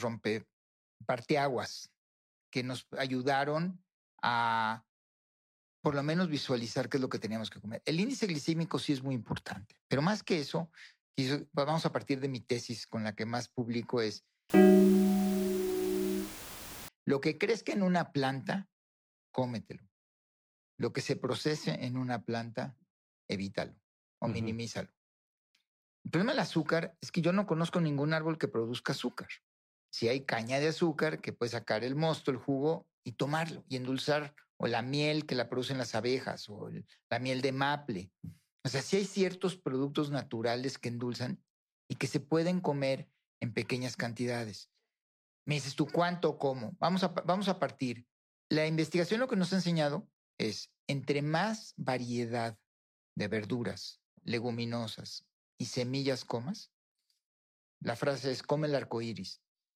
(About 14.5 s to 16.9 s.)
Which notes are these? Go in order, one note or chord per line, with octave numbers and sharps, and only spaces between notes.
G3 D#4 F#4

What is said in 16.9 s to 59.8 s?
lo que crezca en una planta, cómetelo. Lo que se procese en una planta, evítalo o minimízalo. El problema del azúcar es que yo no conozco ningún árbol que produzca azúcar. Si hay caña de azúcar que puede sacar el mosto, el jugo y tomarlo y endulzar, o la miel que la producen las abejas, o la miel de maple. O sea, si hay ciertos productos naturales que endulzan y que se pueden comer en pequeñas cantidades. Me dices tú, ¿cuánto, cómo? Vamos a, vamos a partir. La investigación lo que nos ha enseñado es, entre más variedad de verduras, leguminosas, y semillas comas? La frase es come el arco iris.